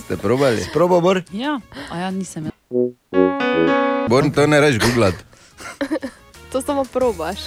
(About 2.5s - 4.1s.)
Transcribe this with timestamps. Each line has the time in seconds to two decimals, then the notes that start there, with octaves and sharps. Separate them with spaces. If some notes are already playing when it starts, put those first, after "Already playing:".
2.72 B2
3.13 F#2 C#4
3.40 B3
3.54 E2
3.67 C#4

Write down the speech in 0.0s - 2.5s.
Ste probali? Probo bor? Ja, a ja nisem.